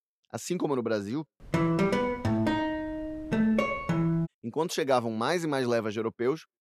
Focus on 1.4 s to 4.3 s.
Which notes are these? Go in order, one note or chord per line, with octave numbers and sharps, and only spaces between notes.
E3
G3
B3
A2
D#4
A3
C#5
E3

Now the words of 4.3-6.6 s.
enquanto chegavam mais e mais levas de europeus,